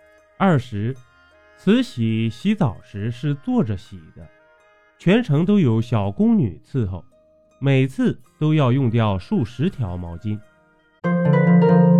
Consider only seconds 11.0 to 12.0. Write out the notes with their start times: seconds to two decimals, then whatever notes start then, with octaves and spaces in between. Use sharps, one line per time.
11.04 F3 C5
11.25 D3
11.33 B4
11.47 F3
11.62 A#4
11.69 F3